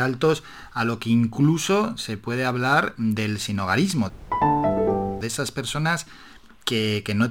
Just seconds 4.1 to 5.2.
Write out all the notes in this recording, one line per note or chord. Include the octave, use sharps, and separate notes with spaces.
B5
D3 A5
G2 E5
A4
G2 G4